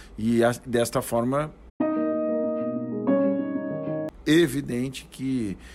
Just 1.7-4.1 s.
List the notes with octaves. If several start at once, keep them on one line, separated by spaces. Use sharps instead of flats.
D#4 D#5
A#3
D#4
A#3
D#4
B2
D#4
G#3
G3 C#4 C#5
G3
D#4
D#4
D#3
D#3